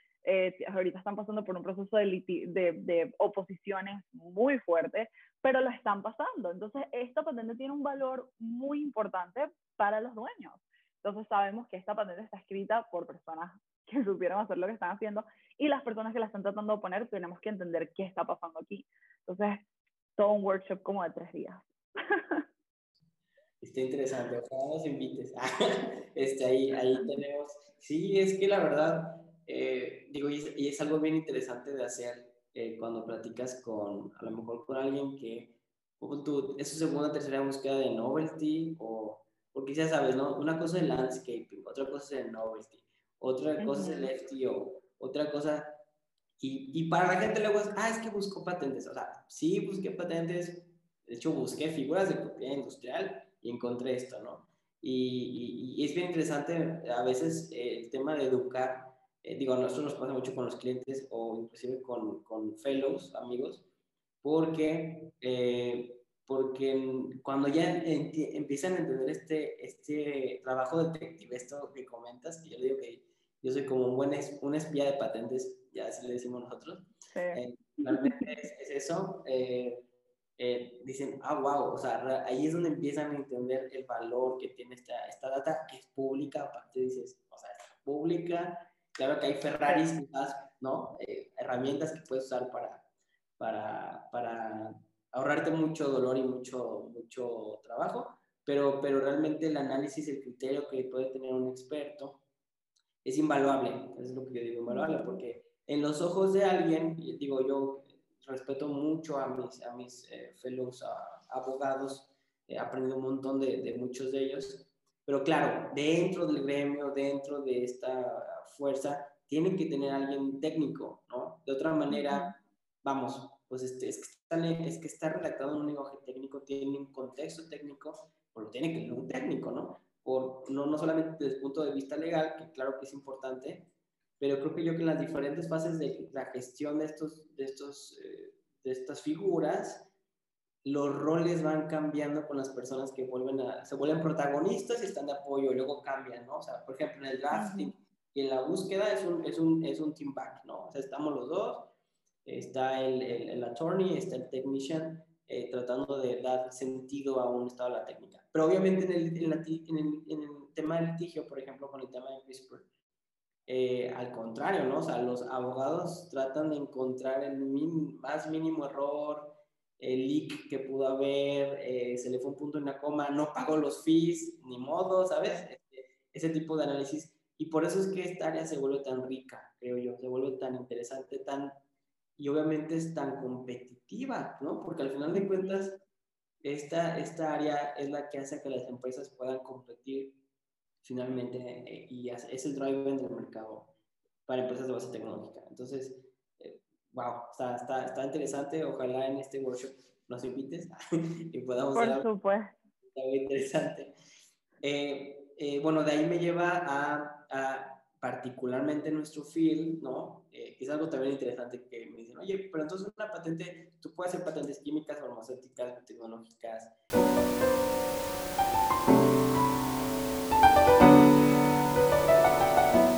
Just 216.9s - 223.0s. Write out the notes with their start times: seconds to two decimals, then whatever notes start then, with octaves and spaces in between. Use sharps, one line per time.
216.93 F#3 B3 D4 B4
217.17 D5
217.41 C5
218.38 G5
218.54 A5
218.70 C6
218.87 C3 F#3 A3 D4
219.35 B5
220.31 A5
220.43 G5
220.56 D5
220.67 B4
220.80 D3 F#3 B3 D4
221.76 B4
221.92 D5
222.08 E5
222.24 F#5
222.41 G5
222.57 F#5
222.73 F#3 B3 E4 E5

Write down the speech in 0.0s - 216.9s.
eh, ahorita están pasando por un proceso de, de, oposiciones muy fuerte, pero lo están pasando. Entonces, esta patente tiene un valor muy importante para los dueños. Entonces, sabemos que esta patente está escrita por personas que supieron hacer lo que están haciendo y las personas que la están tratando de poner, tenemos que entender qué está pasando aquí. Entonces, todo un workshop como de tres días. Está interesante, ojalá nos invites. este, ahí, ahí tenemos. Sí, es que la verdad, eh, digo, y es, algo bien interesante de hacer eh, cuando platicas con, a lo mejor con alguien que tú, es su segunda o tercera búsqueda de novelty, o, porque ya sabes, ¿no? Una cosa es el landscaping, otra cosa es el novelty, otra cosa es el FTO, otra cosa. Y, y para la gente luego es, ah, es que busco patentes. O sea, sí busqué patentes, de hecho busqué figuras de propiedad industrial y encontré esto, ¿no? Y, y, es bien interesante a veces eh, el tema de educar, eh, digo, a nosotros nos pasa mucho con los clientes o inclusive con, con fellows, amigos, porque, eh, porque cuando ya empiezan a entender este, este trabajo detective, esto que comentas, que yo digo que yo soy como un buen un espía de patentes, ya así le decimos nosotros, sí. realmente es, es eso. Eh, dicen, ah, wow, o sea, ahí es donde empiezan a entender el valor que tiene esta, esta data, que es pública, aparte dices, o sea, es pública, claro que hay Ferraris, ¿no? Eh, herramientas que puedes usar para, para, para ahorrarte mucho dolor y mucho, mucho trabajo, pero, pero realmente el análisis, el criterio que puede tener un experto es invaluable, es lo que yo digo, invaluable, porque en los ojos de alguien, digo yo, respeto mucho a mis, a mis eh, fellows abogados, he aprendido un montón de, de, muchos de ellos, pero claro, dentro del gremio, dentro de esta fuerza, tienen que tener alguien técnico, ¿no? De otra manera, vamos, pues este, es, que está, es que está redactado en un lenguaje técnico, tiene un contexto técnico, pues lo tiene que leer un técnico, ¿no? Por, no, no solamente desde el punto de vista legal, que claro que es importante, pero creo que yo que en las diferentes fases de la gestión de, estos, de, estos, eh, de estas figuras, los roles van cambiando con las personas que vuelven a, se vuelven protagonistas y están de apoyo y luego cambian, ¿no? O sea, por ejemplo, en el drafting y en la búsqueda es un, es un, es un team back, ¿no? O sea, estamos los dos, está el, el, attorney, está el technician, eh, tratando de dar sentido a un estado de la técnica. Pero obviamente en el, en, el, en el, tema del litigio, por ejemplo, con el tema de CRISPR, eh, al contrario, ¿no? O sea, los abogados tratan de encontrar el más mínimo error, el leak que pudo haber, eh, se le fue un punto en una coma, no pagó los fees, ni modo, ¿sabes? Este, ese tipo de análisis. Y por eso es que esta área se vuelve tan rica, creo yo, se vuelve tan interesante, tan, y obviamente es tan competitiva, ¿no? Porque al final de cuentas, esta, esta área es la que hace que las empresas puedan competir finalmente eh, y es el driver del mercado para empresas de base tecnológica. Entonces, wow, está, está, está interesante. Ojalá en este workshop nos invites y podamos Por supuesto. Está muy interesante. Eh, eh, bueno, de ahí me lleva a, a particularmente nuestro field, ¿no? Eh, es algo también interesante que me dicen, oye, pero entonces una patente, tú puedes hacer patentes químicas, farmacéuticas, tecnológicas,